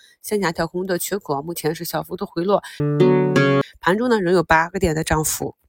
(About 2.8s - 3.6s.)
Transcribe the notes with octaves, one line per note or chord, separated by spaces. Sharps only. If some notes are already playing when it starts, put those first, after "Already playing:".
Already playing: D3
F#3 B3
C#3 C#5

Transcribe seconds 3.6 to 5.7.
盘中呢仍有八个点的涨幅。